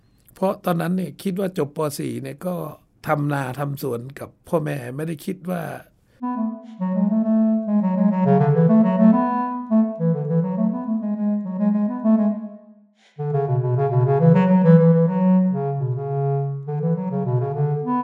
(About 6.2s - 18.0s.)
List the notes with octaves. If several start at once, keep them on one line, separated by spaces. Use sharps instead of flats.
B3
A3
F#3
G#3
A3
A3
G#3
F#3
G#3
F#3
C#3
D3
E3
A3
F#3
A3
B3
A3
E3
D3
E3
F#3
A3
B3
A3
G#3
G#3
F#3
G#3
G#3
B3
A3
G#3
D3
C#3
B2
B2
C#3
B2
C#3
E3
F#3
F#3
E3
E3
E3
F#3
C#3
B2
C#3
D3
E3
F#3
C#3
B2
C#3
D3
B3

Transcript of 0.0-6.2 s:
เพราะตอนนั้นเนี่ยคิดว่าจบป .4 เนี่ยก็ ทำนาทำสวนกับพ่อแม่ไม่ได้คิดว่า